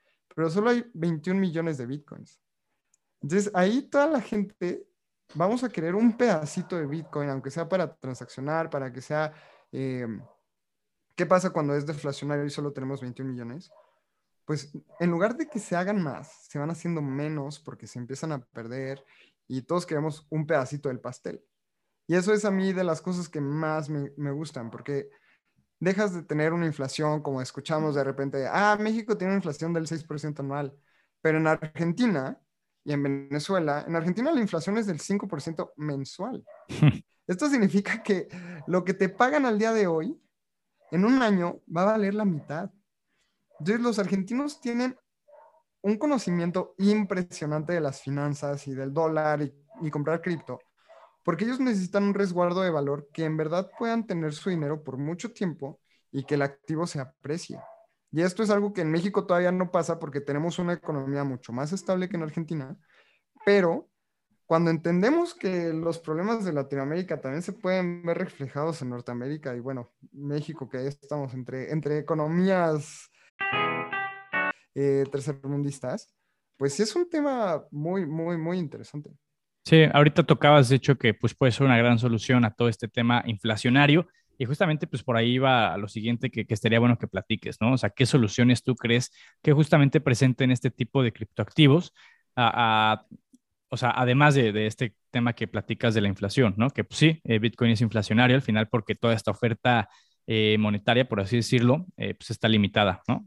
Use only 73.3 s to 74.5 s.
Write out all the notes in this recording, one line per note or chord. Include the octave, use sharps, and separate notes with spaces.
G4
C3 E3 G#3 B3 G#4
G4
F#3 A3 D4 F#4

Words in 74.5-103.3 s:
eh, tercermundistas, pues es un tema muy, muy, muy interesante. Sí, ahorita tocabas, de hecho, que pues puede ser una gran solución a todo este tema inflacionario. Y justamente, pues por ahí va lo siguiente que, que, estaría bueno que platiques, ¿no? O sea, ¿qué soluciones tú crees que justamente presenten este tipo de criptoactivos a o sea, además de, de, este tema que platicas de la inflación, ¿no? Que pues, sí, eh, Bitcoin es inflacionario al final porque toda esta oferta eh, monetaria, por así decirlo, eh, pues está limitada, ¿no?